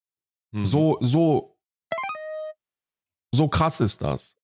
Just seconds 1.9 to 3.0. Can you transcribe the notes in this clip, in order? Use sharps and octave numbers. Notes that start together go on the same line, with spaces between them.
E5
C6
G5
D#6
D#5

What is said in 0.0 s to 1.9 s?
Mhm. So, so,